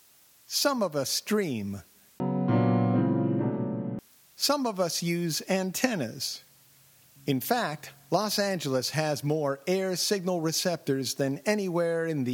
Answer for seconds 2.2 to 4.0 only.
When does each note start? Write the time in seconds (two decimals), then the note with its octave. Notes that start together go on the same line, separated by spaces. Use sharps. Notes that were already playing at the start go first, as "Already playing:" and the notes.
Already playing: C#3 F#3 B3
2.48 A#2 F#3 B3 D4
2.94 C#3 E3 G#3 C4 F4
3.38 B2 F#3 A3 D4